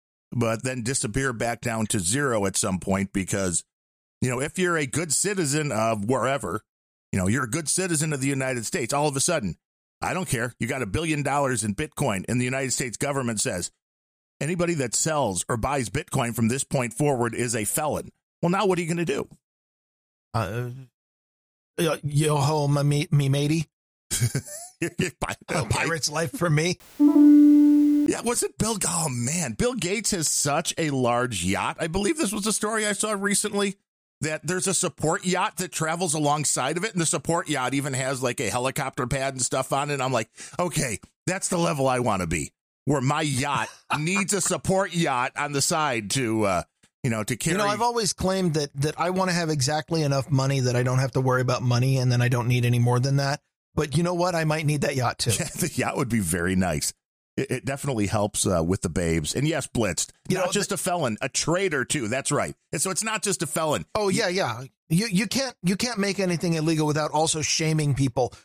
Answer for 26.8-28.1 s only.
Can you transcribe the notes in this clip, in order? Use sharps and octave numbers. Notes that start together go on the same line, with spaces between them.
D4
E4
D4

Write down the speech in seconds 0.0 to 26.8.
but then disappear back down to zero at some point because, you know, if you're a good citizen of wherever, You know, you're a good citizen of the United States. All of a sudden, I don't care. You got a billion dollars in Bitcoin, and the United States government says anybody that sells or buys Bitcoin from this point forward is a felon. Well, now what are you going to do? Uh, yo ho, me, me matey. a pirate's life for me.